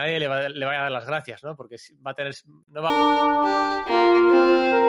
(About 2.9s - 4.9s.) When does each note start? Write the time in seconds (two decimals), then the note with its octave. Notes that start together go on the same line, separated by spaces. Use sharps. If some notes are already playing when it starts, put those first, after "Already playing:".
Already playing: D4 A#4
3.44 G4
3.87 A#3 F4
4.30 C4
4.72 A#4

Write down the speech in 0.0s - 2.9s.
nadie le, va, le, vaya a dar las gracias, ¿no? Porque va a tener, no va